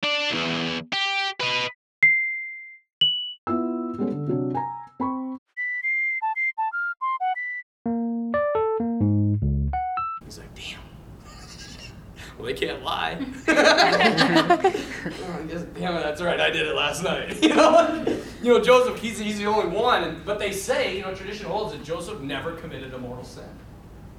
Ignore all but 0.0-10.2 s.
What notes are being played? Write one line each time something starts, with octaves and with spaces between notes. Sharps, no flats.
D4 D5
B1 E2
G4
B4 D#5
C7
F#7
B3 E4 F4 E6
G3 G#3 B3 C#4 G4 A4
D3
C3 F#3 D4
G#5 A#5
C4 B5 C#6
B6
C7
A5
C7
A5
F6
C6
F#5
B6
A#3
D5
A4
A#3
G#2
C#2
F#5
E6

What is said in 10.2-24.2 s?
He's like, damn. well, they can't lie. oh, guess, damn it, that's right. I did it last night. You know? you know, Joseph, he's, he's the only one. And, but they say, you know, tradition holds that Joseph never committed a mortal sin.